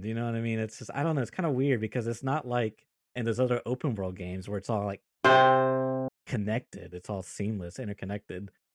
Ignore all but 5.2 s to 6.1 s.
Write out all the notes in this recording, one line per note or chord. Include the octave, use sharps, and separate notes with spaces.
C3 C5